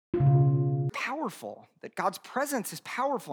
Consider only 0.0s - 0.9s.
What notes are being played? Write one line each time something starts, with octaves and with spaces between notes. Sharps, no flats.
F4
C#3
B2